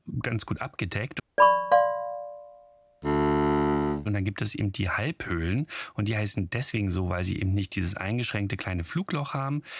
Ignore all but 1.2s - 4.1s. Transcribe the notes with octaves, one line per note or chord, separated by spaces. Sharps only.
D5 B5 C#6
D5 F5 C6
D2